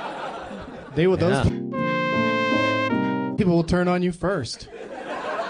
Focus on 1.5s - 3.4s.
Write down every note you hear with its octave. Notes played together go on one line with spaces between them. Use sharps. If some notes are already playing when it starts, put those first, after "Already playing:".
Already playing: C3 G3 A#3 F4
D3 F3 A#3 C5
A#2 A3 D4
A2 A3 C4 D#4
C3 G3 C4 D#4 A#4